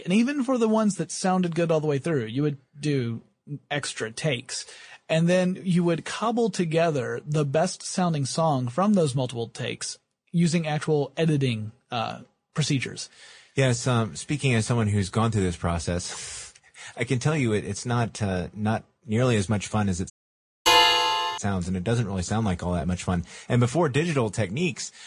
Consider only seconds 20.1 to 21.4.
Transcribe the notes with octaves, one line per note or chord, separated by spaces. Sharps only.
F4 G#4 A4 B4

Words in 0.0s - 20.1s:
And even for the ones that sounded good all the way through, you would do extra takes. And then you would cobble together the best sounding song from those multiple takes using actual editing, uh, procedures. Yes. Um, speaking as someone who's gone through this process, I can tell you it, it's not, uh, not nearly as much fun as it